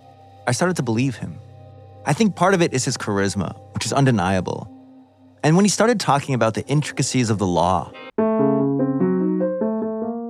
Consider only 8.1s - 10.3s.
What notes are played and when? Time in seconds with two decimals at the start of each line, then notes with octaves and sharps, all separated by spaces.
8.18 A3
8.39 C#3
8.59 C#3
8.79 C4
9.00 F#3
9.20 D#4
9.40 C5
9.61 A3
9.82 A3
10.02 A#3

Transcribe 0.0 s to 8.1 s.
I started to believe him. I think part of it is his charisma, which is undeniable. And when he started talking about the intricacies of the law